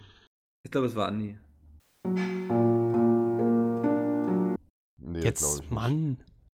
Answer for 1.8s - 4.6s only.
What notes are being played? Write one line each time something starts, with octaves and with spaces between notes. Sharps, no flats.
F#3
A#2
A#2
A#3
D4
F#3